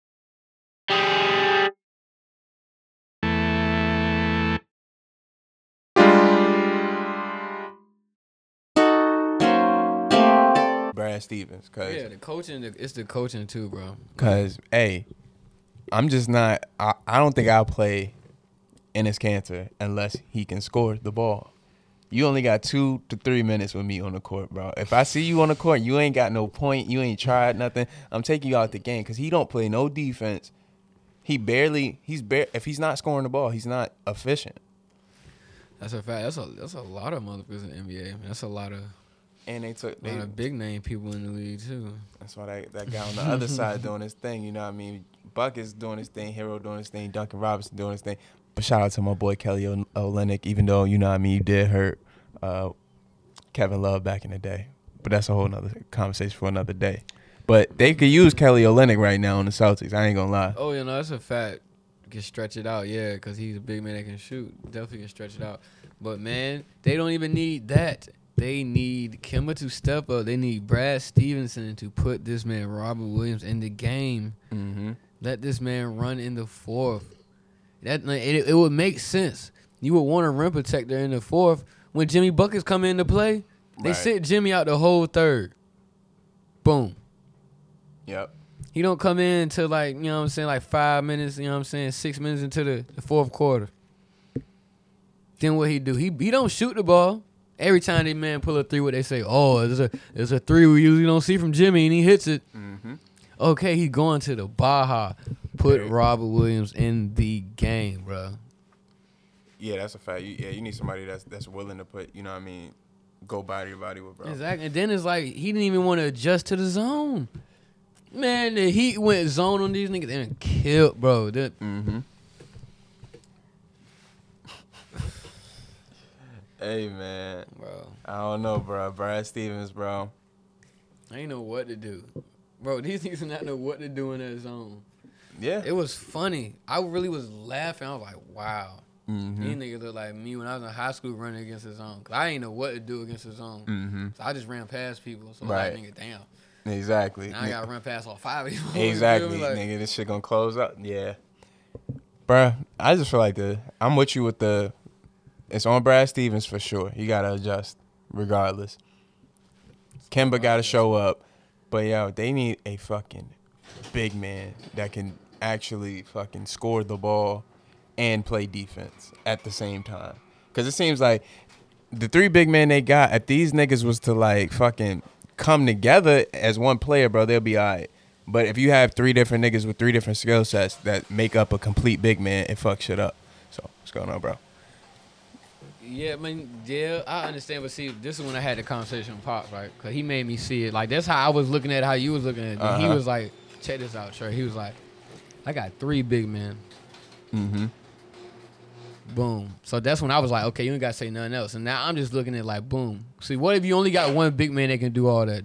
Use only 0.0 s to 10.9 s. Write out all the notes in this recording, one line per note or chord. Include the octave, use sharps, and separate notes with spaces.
G3 G#4
E2 A3
G3 G#3 D4 F4 G4
D#4 F#4 A4 F#5
F#3 A#3 C#4 C5
A3 A#3 C4 G4
A4 D5